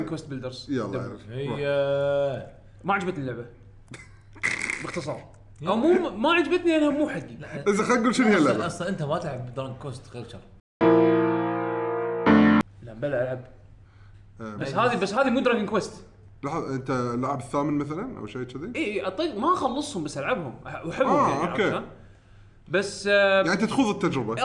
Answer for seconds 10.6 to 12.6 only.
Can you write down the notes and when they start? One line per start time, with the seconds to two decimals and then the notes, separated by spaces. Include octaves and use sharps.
10.81 A#2 F3 A#3 E4
12.26 F2 D3 A3 D4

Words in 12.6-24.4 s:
لا بلا ألعب آه، بس هذه بس هذه مو Dragon Quest لحظة أنت لاعب الثامن مثلا أو شيء كذي؟ اي اي أطيق ما أخلصهم بس ألعبهم واحبهم آه، يعني. شلون؟ بس آه يعني أنت تخوض التجربة.